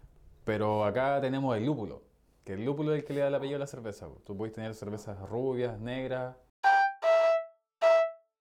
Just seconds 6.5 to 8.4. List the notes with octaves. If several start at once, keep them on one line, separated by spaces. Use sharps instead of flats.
G5
E5
E5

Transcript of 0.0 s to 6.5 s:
Pero acá tenemos el lúpulo, que el lúpulo es el que le da el apellido a la cerveza. Tú puedes tener cervezas rubias, negras,